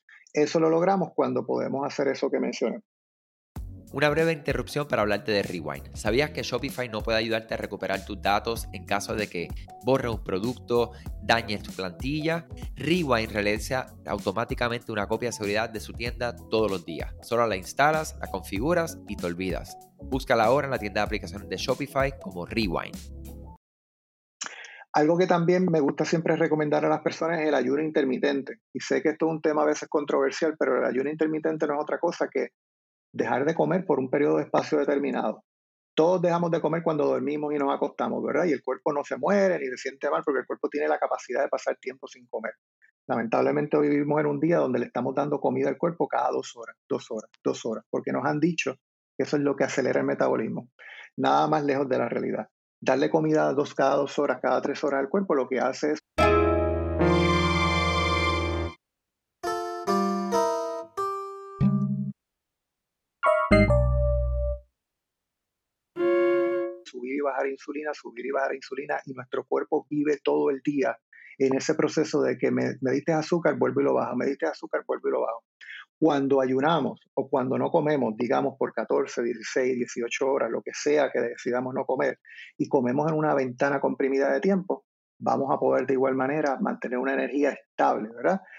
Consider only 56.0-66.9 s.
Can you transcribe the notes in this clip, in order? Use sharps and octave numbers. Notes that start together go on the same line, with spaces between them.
E2 E4 F4 G#4 D#5 D7
D#3 F3 C6 D6
F4 A4
G3 F4 G4
D#4 E4 A#4
G4
C#3 G3 G#3
D#5 E5 B5 C#6 F6
G#1 G#2 G3 D#5 C7
B1 D5
F4 C#5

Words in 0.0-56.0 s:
Eso lo logramos cuando podemos hacer eso que mencioné. Una breve interrupción para hablarte de Rewind. ¿Sabías que Shopify no puede ayudarte a recuperar tus datos en caso de que borre un producto, dañes tu plantilla? Rewind realiza automáticamente una copia de seguridad de su tienda todos los días. Solo la instalas, la configuras y te olvidas. Búscala ahora en la tienda de aplicaciones de Shopify como Rewind. Algo que también me gusta siempre recomendar a las personas es el ayuno intermitente. Y sé que esto es un tema a veces controversial, pero el ayuno intermitente no es otra cosa que dejar de comer por un periodo de espacio determinado. Todos dejamos de comer cuando dormimos y nos acostamos, ¿verdad? Y el cuerpo no se muere ni se siente mal porque el cuerpo tiene la capacidad de pasar tiempo sin comer. Lamentablemente hoy vivimos en un día donde le estamos dando comida al cuerpo cada dos horas, dos horas, dos horas, porque nos han dicho que eso es lo que acelera el metabolismo. Nada más lejos de la realidad. Darle comida dos, cada dos horas, cada tres horas al cuerpo, lo que hace es